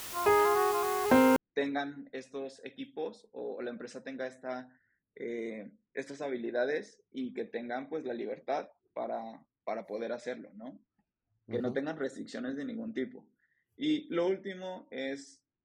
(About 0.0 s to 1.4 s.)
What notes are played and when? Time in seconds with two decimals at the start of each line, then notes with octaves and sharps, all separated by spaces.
0.14 F4
0.26 D#4 G#4
0.45 F4
0.55 F#4
0.73 F4
0.83 F#4
1.05 G#4
1.11 C4 A#4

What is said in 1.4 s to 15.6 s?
tengan estos equipos o la empresa tenga esta eh, estas habilidades y que tengan pues la libertad para, para poder hacerlo, ¿no? Que no tengan restricciones de ningún tipo. Y lo último es